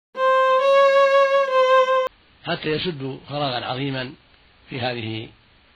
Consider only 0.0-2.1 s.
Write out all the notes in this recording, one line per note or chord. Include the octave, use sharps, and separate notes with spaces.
C5
C#5
C5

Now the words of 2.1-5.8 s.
حتى يسدوا فراغا عظيما في هذه